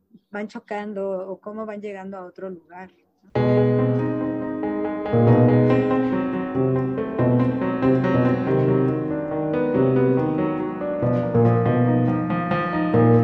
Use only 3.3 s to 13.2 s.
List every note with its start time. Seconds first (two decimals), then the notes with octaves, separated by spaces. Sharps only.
3.35 B2 G#3
3.57 G#3
3.79 C4
3.99 D#4
4.21 C4
4.42 D#4
4.63 G#3
4.85 G#3
5.06 G#3
5.13 A#2
5.27 B2 D#4
5.48 G#3
5.70 C4
5.91 C4
6.12 F#3
6.33 F#3
6.55 C3 F#3
6.76 C4
6.98 A3
7.19 B2 C4
7.40 C4
7.61 F#3
7.82 C3 C4
8.04 F#3
8.14 B2
8.25 C4
8.46 C3 D#3
8.68 F#3
8.88 D#3
9.11 D4
9.31 D#3
9.53 B3
9.74 C3 F#3
9.96 B3
10.17 D#3
10.38 F#3
10.60 F#3
10.81 D4
11.02 B2 F3
11.23 A#3
11.34 A#2
11.45 F3
11.65 B2 F3
11.87 D#4
12.08 F3
12.30 F3
12.51 F3
12.73 D#4
12.94 A#2 F3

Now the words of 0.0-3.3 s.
van chocando o cómo van llegando a otro lugar.